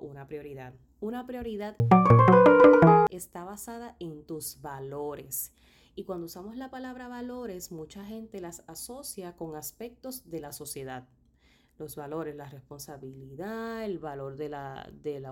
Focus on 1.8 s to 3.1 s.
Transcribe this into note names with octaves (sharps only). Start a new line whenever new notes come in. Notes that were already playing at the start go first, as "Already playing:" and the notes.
Already playing: A#2
F#3 D5
A#2 C#5
C5
F#3 B4
D4 A#4
D4 B4
A#4
E3 G#4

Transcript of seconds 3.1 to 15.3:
está basada en tus valores. Y cuando usamos la palabra valores, mucha gente las asocia con aspectos de la sociedad. Los valores, la responsabilidad, el valor de la, de la